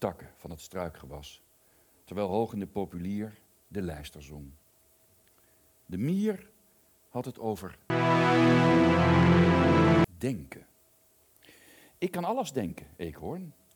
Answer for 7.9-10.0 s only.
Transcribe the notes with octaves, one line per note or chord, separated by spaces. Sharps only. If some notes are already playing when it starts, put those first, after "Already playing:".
Already playing: B2 E3 B3 E4
F2 C3 F3
F2 D3 E3 A3 E4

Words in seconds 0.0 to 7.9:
takken van het struikgewas, terwijl hoog in de populier de lijster zong. De mier had het over